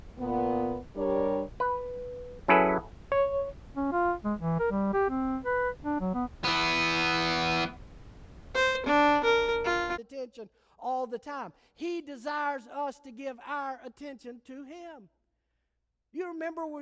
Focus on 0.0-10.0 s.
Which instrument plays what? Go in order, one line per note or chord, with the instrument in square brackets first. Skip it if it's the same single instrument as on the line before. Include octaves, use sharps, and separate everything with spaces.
[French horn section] A#2 B3
G3 D4 G4 A#4 C#5 D5
[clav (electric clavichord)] B4
F#3 C#4 E4 G#4 A4 B4
[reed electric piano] C#5
[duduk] C#4
F4
G#3
E3
A#4
G3
G4
C4
B4
D4
F#3
B3
[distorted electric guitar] E3 B3
[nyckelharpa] C5
D4
A#4
F4